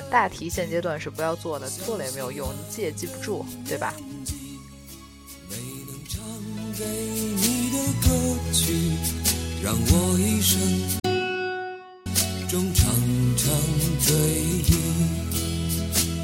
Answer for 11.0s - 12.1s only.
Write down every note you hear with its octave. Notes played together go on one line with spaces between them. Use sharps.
F#4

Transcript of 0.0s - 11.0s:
大题现阶段是不要做的，做了也没有用，你记也记不住，对吧？让我一生